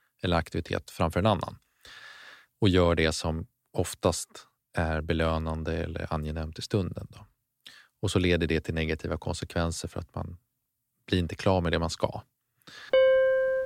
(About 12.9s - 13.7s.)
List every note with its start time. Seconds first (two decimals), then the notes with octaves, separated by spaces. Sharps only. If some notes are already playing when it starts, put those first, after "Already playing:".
12.93 C5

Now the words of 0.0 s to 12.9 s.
eller aktivitet framför en annan och gör det som oftast är belönande eller angenämt i stunden. Då. Och så leder det till negativa konsekvenser för att man blir inte klar med det man ska.